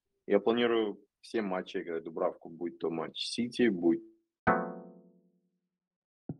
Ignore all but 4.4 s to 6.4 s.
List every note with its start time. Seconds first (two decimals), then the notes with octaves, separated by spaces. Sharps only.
4.47 F3 F#3 A3 B3 C4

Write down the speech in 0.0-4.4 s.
Я планирую все матчи играть Дубравку, будь то матч Сити, будь